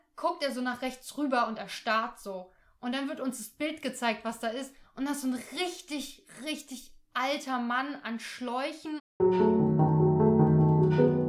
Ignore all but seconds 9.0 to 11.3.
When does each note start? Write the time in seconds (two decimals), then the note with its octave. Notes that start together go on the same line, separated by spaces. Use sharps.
9.20 F#3
9.40 A3
9.60 D#3
9.79 D#3
10.00 F#3
10.20 A3
10.39 D#3
10.59 D#3
10.79 F#3
10.98 B3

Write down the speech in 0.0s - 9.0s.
guckt er so nach rechts rüber und erstarrt so. Und dann wird uns das Bild gezeigt, was da ist. Und das ist so ein richtig, richtig alter Mann an Schläuchen.